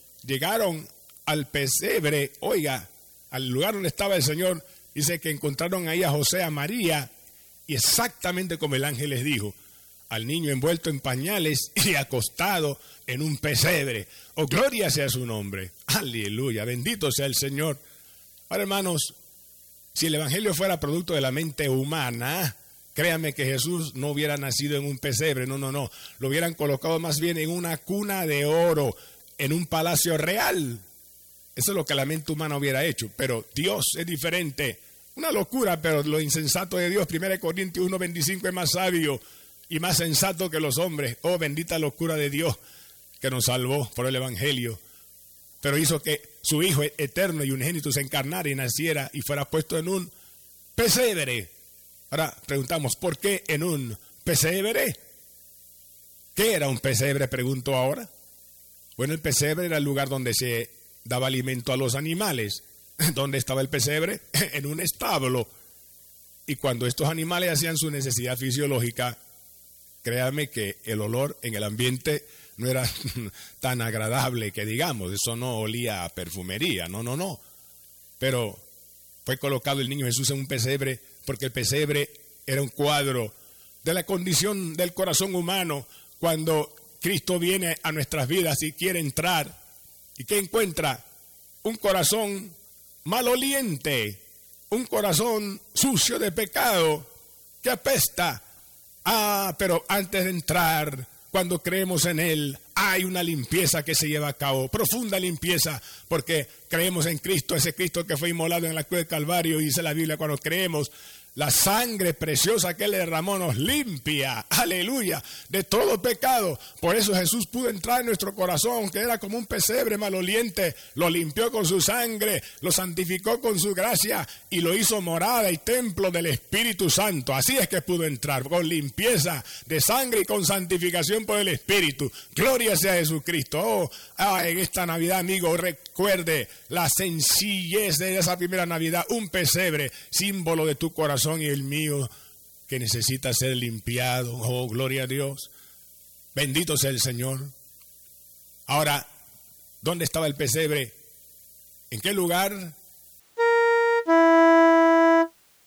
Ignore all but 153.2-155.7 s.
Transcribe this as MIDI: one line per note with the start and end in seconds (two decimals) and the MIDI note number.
153.38 153.99 70
154.07 155.21 64